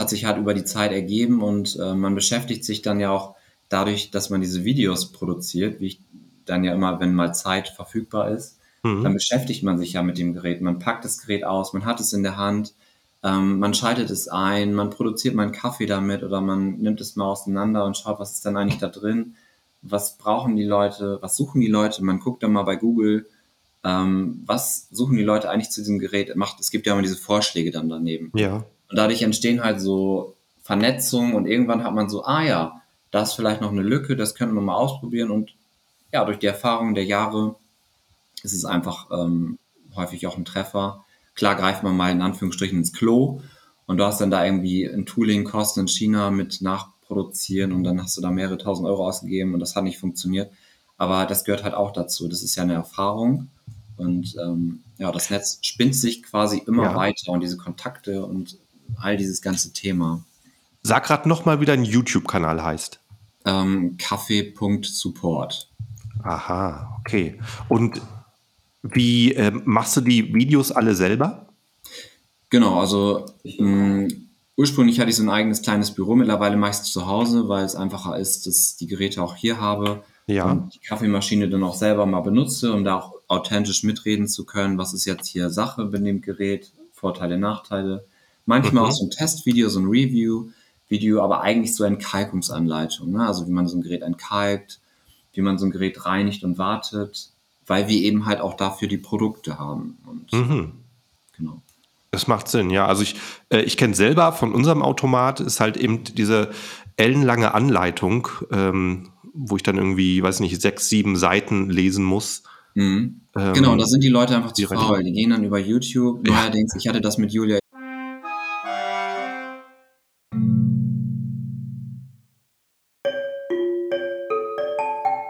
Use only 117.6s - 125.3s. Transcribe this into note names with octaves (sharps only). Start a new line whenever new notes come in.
C4
E4 G#5 D#6
G3 F5 F#5 C#6
C4
A2 C3 F#3 A3
C#5
F4
C#5
A4
D5
A5
G5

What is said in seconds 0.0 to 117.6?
hat sich halt über die Zeit ergeben und äh, man beschäftigt sich dann ja auch dadurch, dass man diese Videos produziert, wie ich dann ja immer, wenn mal Zeit verfügbar ist, Mhm. Dann beschäftigt man sich ja mit dem Gerät. Man packt das Gerät aus, man hat es in der Hand, ähm, man schaltet es ein, man produziert mal einen Kaffee damit oder man nimmt es mal auseinander und schaut, was ist denn eigentlich da drin, was brauchen die Leute, was suchen die Leute. Man guckt dann mal bei Google, ähm, was suchen die Leute eigentlich zu diesem Gerät. Macht, es gibt ja immer diese Vorschläge dann daneben. Ja. Und dadurch entstehen halt so Vernetzungen und irgendwann hat man so, ah ja, da ist vielleicht noch eine Lücke, das könnten wir mal ausprobieren und ja, durch die Erfahrung der Jahre es ist einfach ähm, häufig auch ein Treffer. Klar greift man mal in Anführungsstrichen ins Klo und du hast dann da irgendwie ein Tooling-Kosten in China mit nachproduzieren und dann hast du da mehrere tausend Euro ausgegeben und das hat nicht funktioniert. Aber das gehört halt auch dazu. Das ist ja eine Erfahrung. Und ähm, ja, das Netz spinnt sich quasi immer ja. weiter und diese Kontakte und all dieses ganze Thema. Sag gerade nochmal, wie dein YouTube-Kanal heißt. Ähm, Kaffee.support. Aha, okay. Und wie äh, machst du die Videos alle selber? Genau, also mh, mm, ursprünglich hatte ich so ein eigenes kleines Büro, mittlerweile mache ich es zu Hause, weil es einfacher ist, dass die Geräte auch hier habe ja. und die Kaffeemaschine dann auch selber mal benutze, um da auch authentisch mitreden zu können, was ist jetzt hier Sache bei dem Gerät, Vorteile, Nachteile. Manchmal mhm. auch so ein Testvideo, so ein Review-Video, aber eigentlich so Entkalkungsanleitung, ne? also wie man so ein Gerät entkalkt, wie man so ein Gerät reinigt und wartet weil wir eben halt auch dafür die Produkte haben. Und, mhm. Genau. Das macht Sinn, ja. Also ich, äh, ich kenne selber von unserem Automat ist halt eben diese ellenlange Anleitung, ähm, wo ich dann irgendwie, weiß nicht, sechs, sieben Seiten lesen muss. Mhm. Ähm, genau, da sind die Leute einfach zu faul. Die gehen dann über YouTube. Ja. Neuerdings, ich hatte das mit Julia